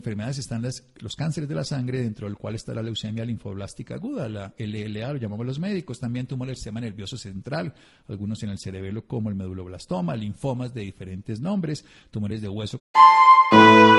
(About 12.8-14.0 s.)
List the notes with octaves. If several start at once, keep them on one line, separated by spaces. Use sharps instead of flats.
A5 C6
A2 B4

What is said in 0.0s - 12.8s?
enfermedades están los cánceres de la sangre, dentro del cual está la leucemia linfoblástica aguda, la LLA, lo llamamos los médicos, también tumores del sistema nervioso central, algunos en el cerebelo como el meduloblastoma, linfomas de diferentes nombres, tumores de hueso